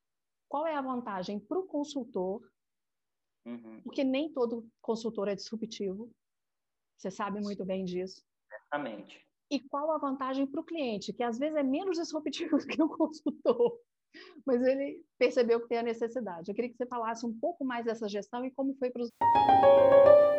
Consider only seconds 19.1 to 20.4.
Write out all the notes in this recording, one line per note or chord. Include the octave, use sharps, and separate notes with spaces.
A#5
G#5
G5
C#5
C5
C#5
D5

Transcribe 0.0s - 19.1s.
Qual é a vantagem para o consultor? Uhum. Porque nem todo consultor é disruptivo. Você sabe muito bem disso. Exatamente. E qual a vantagem para o cliente, que às vezes é menos disruptivo que o consultor, mas ele percebeu que tem a necessidade. Eu queria que você falasse um pouco mais dessa gestão e como foi para os